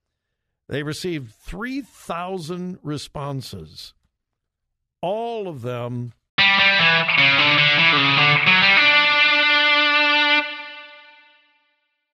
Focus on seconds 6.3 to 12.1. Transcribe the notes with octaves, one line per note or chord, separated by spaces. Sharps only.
G3
G3
E3
C#3
D3
D3
E3
D3
C#3
D3
F#3
G3
D4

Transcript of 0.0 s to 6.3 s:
They received 3,000 responses, all of them